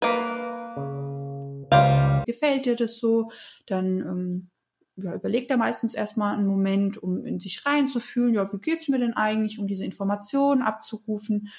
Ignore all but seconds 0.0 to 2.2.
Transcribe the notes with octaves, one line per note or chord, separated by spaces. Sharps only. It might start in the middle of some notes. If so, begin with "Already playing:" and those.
A#3 B4
C#3
C#2 G3 C5 F5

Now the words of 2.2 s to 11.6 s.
gefällt dir das so, dann ähm, ja, überlegt er meistens erstmal einen Moment, um in sich reinzufühlen, ja, wie geht's mir denn eigentlich, um diese Informationen abzurufen.